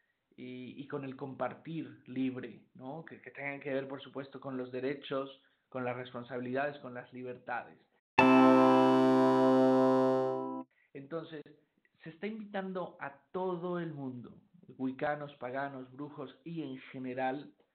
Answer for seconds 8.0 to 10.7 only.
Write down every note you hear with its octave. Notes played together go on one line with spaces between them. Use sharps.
C3 C4 E4 A5